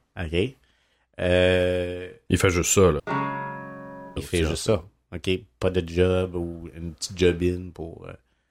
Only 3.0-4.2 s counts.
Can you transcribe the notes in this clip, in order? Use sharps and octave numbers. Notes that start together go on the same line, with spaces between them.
C#3 F#3 G#3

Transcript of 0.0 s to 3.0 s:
OK? Euh, Il fait juste ça, là.